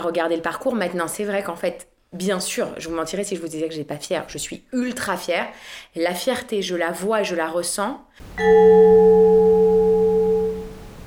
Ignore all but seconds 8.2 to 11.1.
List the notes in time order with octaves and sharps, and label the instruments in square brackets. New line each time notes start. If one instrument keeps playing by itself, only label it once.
[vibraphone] F#3 A4 G#5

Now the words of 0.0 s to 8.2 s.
regarder le parcours. Maintenant, c'est vrai qu'en fait, Bien sûr, je vous mentirais si je vous disais que je n'ai pas fière. Je suis ultra fière. La fierté, je la vois et je la ressens